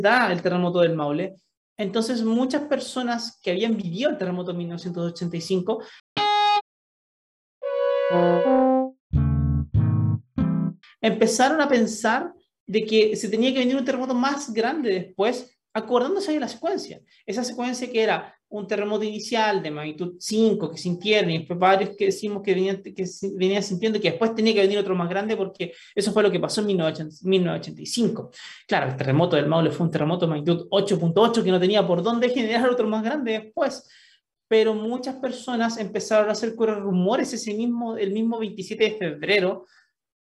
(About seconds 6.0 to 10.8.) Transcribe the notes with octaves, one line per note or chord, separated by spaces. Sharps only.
G#4
B4 C#5
F3
C4
D#2 C#3 A3
G#2 B2 D#3 A3
E3 G3 A3 C4